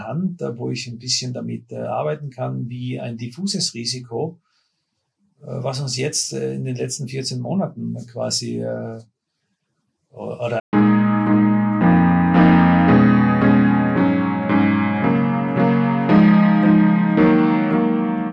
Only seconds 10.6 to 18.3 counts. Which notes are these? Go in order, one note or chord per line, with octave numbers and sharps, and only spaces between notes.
A#2 G#3 D#4 G#4
A#2 G#3 D#4 G#4
F2 F3 A#3 D#4
F2 F3 A#3 D#4
B2 G#3 C#4 G#4
B2 G#3 C#4 G#4
G#2 F#3 C#4
G#2 F#3 C#4
C#3 F#3 A#3
C#3 F#3 A#3
F3 G#3 D#4
F3 G#3 D#4
D#3 F#3 A#3
D#3 F#3 A#3